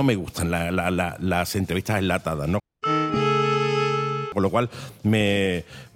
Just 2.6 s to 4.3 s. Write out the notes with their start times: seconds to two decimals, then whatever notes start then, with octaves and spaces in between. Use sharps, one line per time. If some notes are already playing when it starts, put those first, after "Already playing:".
2.84 D#3 A4 E6
3.13 C#3 A3 G#4 A4